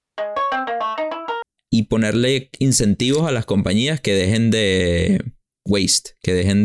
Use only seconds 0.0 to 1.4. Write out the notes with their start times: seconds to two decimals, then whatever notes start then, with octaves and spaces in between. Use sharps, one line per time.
0.18 G#3
0.36 C#5
0.52 C4
0.67 A#3
0.80 A3
0.98 D#4
1.11 E4
1.28 A#4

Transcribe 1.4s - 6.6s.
y ponerle incentivos a las compañías que dejen de waste, que dejen